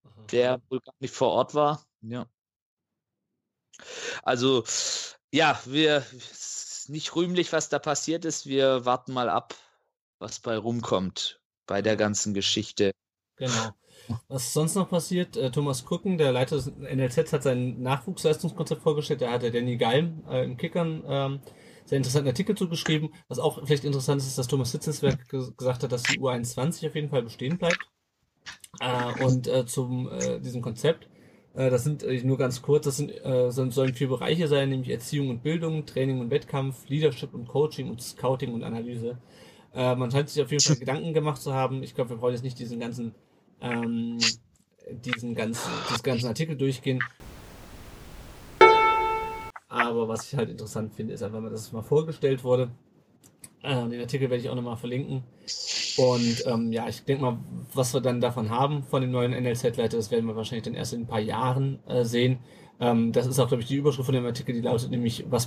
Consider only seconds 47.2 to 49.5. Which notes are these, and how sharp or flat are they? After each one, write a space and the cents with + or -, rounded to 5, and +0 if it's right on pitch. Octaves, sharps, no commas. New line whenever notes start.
A4 +10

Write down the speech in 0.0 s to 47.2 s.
der wohl gar nicht vor Ort war. Ja. Also, ja, wir, ist nicht rühmlich, was da passiert ist. Wir warten mal ab, was bei rumkommt bei der ganzen Geschichte. Genau. Was sonst noch passiert? Äh, Thomas Krücken, der Leiter des NLZ, hat sein Nachwuchsleistungskonzept vorgestellt. Da hat der Danny Geim äh, im Kickern ähm, sehr interessanten Artikel zugeschrieben. Was auch vielleicht interessant ist, ist, dass Thomas Sitzenswerk gesagt hat, dass die U21 auf jeden Fall bestehen bleibt. Äh, und äh, zum äh, diesem Konzept das sind äh, nur ganz kurz, das sind, äh, sollen vier Bereiche sein, nämlich Erziehung und Bildung, Training und Wettkampf, Leadership und Coaching und Scouting und Analyse. Äh, man scheint sich auf jeden Fall Gedanken gemacht zu haben. Ich glaube, wir brauchen jetzt nicht diesen ganzen, ähm, diesen ganzen, diesen ganzen Artikel durchgehen.